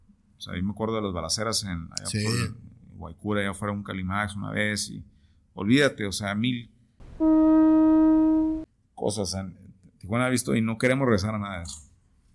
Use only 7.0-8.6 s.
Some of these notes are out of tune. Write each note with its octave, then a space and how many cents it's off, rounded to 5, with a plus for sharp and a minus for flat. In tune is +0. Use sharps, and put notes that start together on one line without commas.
D#4 +20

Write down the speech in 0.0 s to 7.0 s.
O sea, yo me acuerdo de las balaceras en, allá sí. por Guaycura, allá fuera un Calimax una vez. Y olvídate, o sea, mil